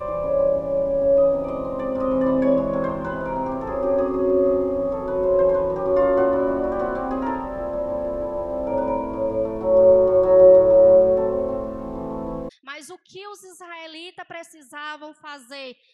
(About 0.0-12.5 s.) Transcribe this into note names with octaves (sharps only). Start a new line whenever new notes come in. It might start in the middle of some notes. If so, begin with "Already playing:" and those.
Already playing: G3 C5 D5
E3
C#3
G3
C#3
G3
C#3
C#3
E3 D#5
C3
G#3 D5 D#5
C4
G#3 D5
C3
D#5
E3
D5
E3
G#3 C#5
G#3
C3
C5
C3
C3 B4
C3 A#4
C4
G4
C4
A4
F#2 G#4
F#2 G4
F#2 G#4
F#2 G#4
F#2
F#2
F#2
E3
F#2 A4
F#2 B4
C#3 C5
E3 C5
C5
F#2 B4
F#2
G4
F#2
F4
F#2
A#2 F#4
E4
G3
E4
G4
C4 F#4
C4 G4
C4 G#4
E4 A4 A#4
G3
A#2
G3
E4
A#2
E4
C4
G3
A2 A#4
A2 B4
A#4
A3
A2
A2
A3
F#3
A2
A3
A2
F#3
F#3
A2
F#3
A2
A2
C4 A4
C4
C4
A3
E3
E3
A3
E3